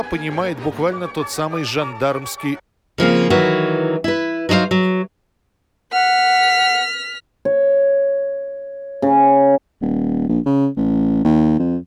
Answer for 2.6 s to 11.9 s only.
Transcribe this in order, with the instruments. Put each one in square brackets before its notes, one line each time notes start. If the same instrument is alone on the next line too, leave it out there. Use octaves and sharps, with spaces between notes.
[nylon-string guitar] C#3 F3 A#3 C4
D#3 E3 F#3 E4 F#4
E4 B4
F#3 D#4 E4 C5 F5
F#3
[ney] F#5 [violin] F6 B6
[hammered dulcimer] C#5
C#3
[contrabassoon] D#1
A#1
C#3
A1
D#2
F2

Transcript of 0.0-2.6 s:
понимает буквально тот самый жандармский